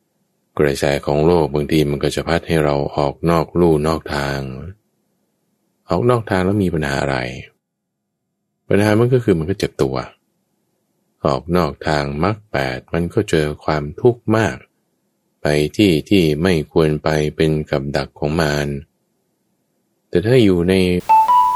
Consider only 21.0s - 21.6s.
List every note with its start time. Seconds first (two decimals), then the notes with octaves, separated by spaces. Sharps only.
21.09 A5
21.28 B5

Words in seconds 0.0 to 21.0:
กระแสของโลกบางทีมันก็จะพัดให้เราออกนอกลู่นอกทางออกนอกทางแล้วมีปัญหาอะไรปัญหามันก็คือมันก็เจ็บตัวออกนอกทางมรรคแปดมันก็เจอความทุกข์มากไปที่ที่ไม่ควรไปเป็นกับดักของมารแต่ถ้าอยู่ใน